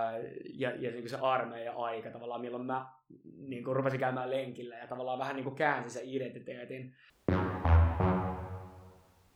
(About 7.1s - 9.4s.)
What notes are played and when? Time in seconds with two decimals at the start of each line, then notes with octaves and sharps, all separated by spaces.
7.28 F#2
7.65 E2
8.00 F#2